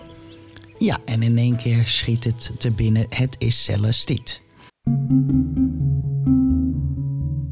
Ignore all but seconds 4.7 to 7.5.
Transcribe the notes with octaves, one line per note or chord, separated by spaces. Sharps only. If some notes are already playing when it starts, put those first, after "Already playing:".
C#3 A#3
C#3 C4
C#4
D#2 C4
D#2 C4
C#3
C#3
D#2 C4
D#2
C#3
C#3
D#2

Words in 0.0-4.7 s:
Ja, en in één keer schiet het te binnen. Het is celestiet.